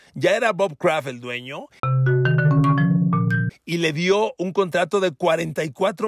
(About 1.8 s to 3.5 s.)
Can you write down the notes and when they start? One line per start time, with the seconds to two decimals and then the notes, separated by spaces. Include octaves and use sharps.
1.83 C3
2.06 F#4
2.25 D#3
2.38 D3
2.51 C#4
2.64 C#6
2.78 F3
3.13 A#2
3.31 G6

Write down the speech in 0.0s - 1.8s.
Ya era Bob Kraft el dueño